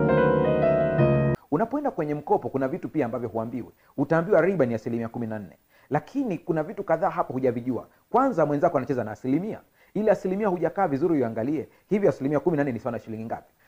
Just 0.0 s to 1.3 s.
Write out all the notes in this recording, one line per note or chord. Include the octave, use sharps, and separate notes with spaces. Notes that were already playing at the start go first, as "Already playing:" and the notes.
Already playing: D#2 D3 F#3 A3 C#4 A#4
C5
B4
D#5
E5
E5
C#2 C#3 F3 A3 D#5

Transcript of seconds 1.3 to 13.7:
Unapoenda kwenye mkopo kuna vitu pia ambavyo huambiwi. Utaambiwa riba ni asilimia kumi na nne lakini kuna vitu kadhaa hapo hujavijua. Kwanza mwenzako anacheza na asilimia. Ile asilimia hujakaa vizuri uiangalie hivi asilimia kumi na ni sawa na shilingi ngapi?